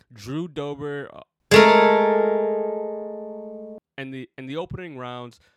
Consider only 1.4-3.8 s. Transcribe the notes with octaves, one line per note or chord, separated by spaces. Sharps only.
G#3 A3 A#4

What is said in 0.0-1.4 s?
Drew Dober uh,